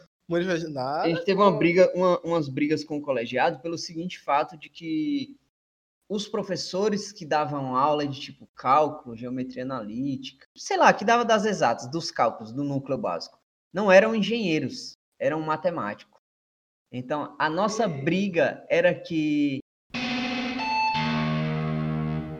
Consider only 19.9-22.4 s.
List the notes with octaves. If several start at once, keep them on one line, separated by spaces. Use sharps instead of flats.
B3 C4
A5
D#2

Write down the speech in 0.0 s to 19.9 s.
uma. Nada, a gente teve uma briga, uma, umas brigas com o colegiado pelo seguinte fato de que os professores que davam aula de tipo cálculo, geometria analítica, sei lá, que dava das exatas, dos cálculos do núcleo básico, não eram engenheiros, eram matemáticos. Então, a nossa briga era que